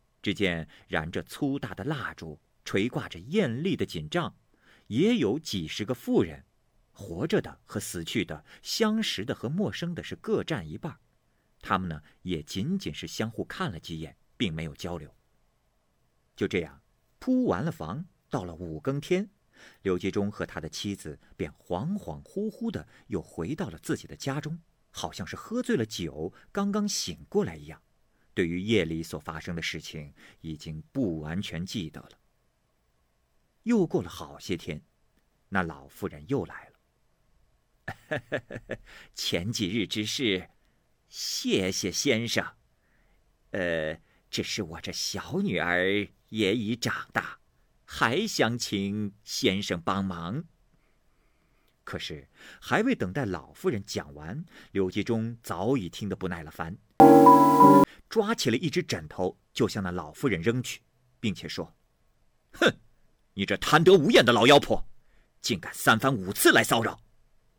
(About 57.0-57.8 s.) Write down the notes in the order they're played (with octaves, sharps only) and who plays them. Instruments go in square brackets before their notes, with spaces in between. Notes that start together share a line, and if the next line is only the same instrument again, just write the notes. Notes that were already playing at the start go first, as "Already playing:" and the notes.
Already playing: [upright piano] D3 A#3 C#4 E4 [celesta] G5
[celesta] B5
[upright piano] D3 G3 C#4 [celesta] B5